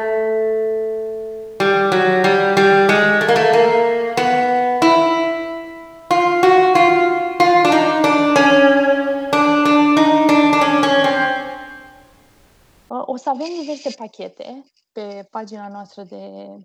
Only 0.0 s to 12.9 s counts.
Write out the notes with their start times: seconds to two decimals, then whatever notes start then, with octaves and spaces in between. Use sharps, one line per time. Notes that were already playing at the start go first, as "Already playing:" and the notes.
Already playing: A3
1.60 G3
1.92 F#3
2.24 G3
2.57 G3
2.89 G#3
3.21 A3
3.28 A#3
3.36 A3
3.53 A#3
4.17 B3
4.82 E4
6.11 F4
6.43 F#4
6.75 F4
7.40 F4
7.65 D4
7.72 D#4
8.04 D4
8.36 C#4
9.33 D4
9.65 D4
9.97 D#4
10.29 D4
10.53 D4
10.61 C#4
10.83 C#4
11.04 C4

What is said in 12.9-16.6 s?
Uh, o să avem diverse pachete pe pagina noastră de